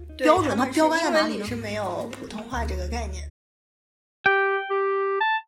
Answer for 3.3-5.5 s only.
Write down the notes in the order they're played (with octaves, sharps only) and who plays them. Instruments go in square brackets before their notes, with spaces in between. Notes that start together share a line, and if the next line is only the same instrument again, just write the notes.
[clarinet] G4 [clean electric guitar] G5
[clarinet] G4
A5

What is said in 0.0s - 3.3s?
标准它标杆在哪里？是没有普通话这个概念。